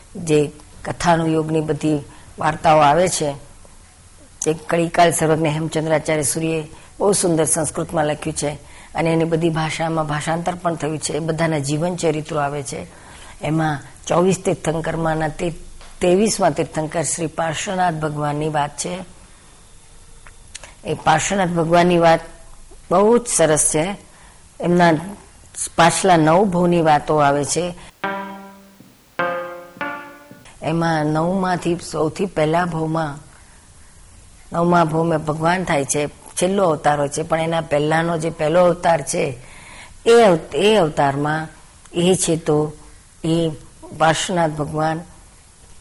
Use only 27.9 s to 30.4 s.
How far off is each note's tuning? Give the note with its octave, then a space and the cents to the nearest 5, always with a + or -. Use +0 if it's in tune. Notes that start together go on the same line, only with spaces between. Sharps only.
G3 -5 D#4 +30
F3 +0 C#4 +0 C5 +0
D4 -20 F4 +0 C#5 +25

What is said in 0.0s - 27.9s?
જે કથાનું યોગની બધી વાર્તાઓ આવે છે, જે કળીકાલ સર્વજ્ઞ હેમચંદ્રાચાર્ય સૂર્યે બહુ સુંદર સંસ્કૃતમાં લખ્યું છે અને એની બધી ભાષામાં ભાષાંતર પણ થયું છે. બધાના જીવન ચરિત્રો આવે છે. એમાં ચોવીસ તીર્થંકરમાંના તે ત્રેવીસમાં તીર્થંકર શ્રી પાર્શ્વનાથ ભગવાનની વાત છે. એ પાર્શ્વનાથ ભગવાનની વાત બહુ જ સરસ છે. એમના પાછલા નવ ભવની વાતો આવે છે.